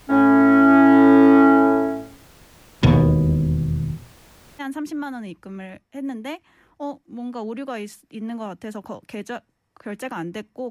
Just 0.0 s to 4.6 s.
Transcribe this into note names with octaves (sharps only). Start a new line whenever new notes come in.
A2 C#4
E1 D#2 B2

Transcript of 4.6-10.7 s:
한 30만 원을 입금을 했는데 어 뭔가 오류가 있, 는것 같아서 거, 계좌 결제가 안 됐고